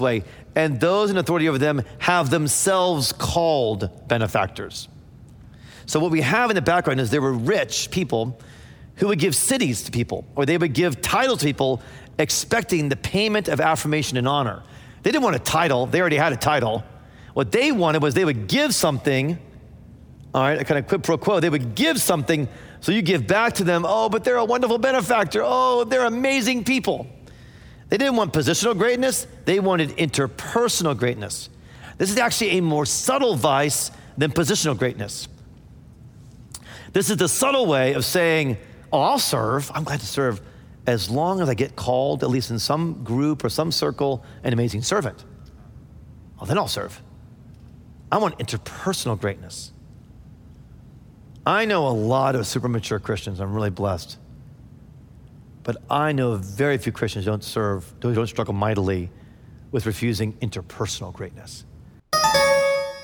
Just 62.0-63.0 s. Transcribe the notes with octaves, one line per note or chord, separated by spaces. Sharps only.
D#5
A5
C#5